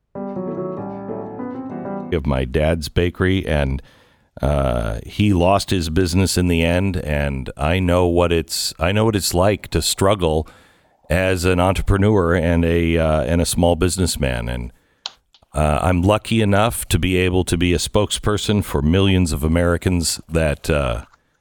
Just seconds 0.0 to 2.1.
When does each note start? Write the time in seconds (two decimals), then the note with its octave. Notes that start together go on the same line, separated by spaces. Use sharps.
0.15 E2 G3
0.36 F#3
0.46 D#3 A3 E4
0.57 F#3
0.77 A1 G3
1.08 A2 F#3 A3 E4
1.39 F#2 B3
1.54 C4
1.69 E3 G3 B3 F#4 C5
1.85 G3